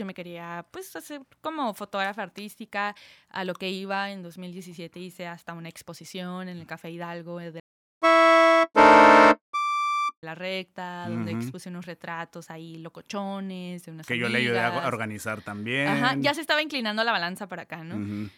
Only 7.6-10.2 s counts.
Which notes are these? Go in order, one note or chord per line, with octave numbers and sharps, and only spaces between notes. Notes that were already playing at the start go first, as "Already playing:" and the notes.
E4 E5 C#6
A3 D4 D#4 A4 A#4 C5
D6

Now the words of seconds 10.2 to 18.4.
la Recta, donde expuse unos retratos ahí locochones de unas Que yo le ayudé a organizar también. Ajá, ya se estaba inclinando la balanza para acá, ¿no?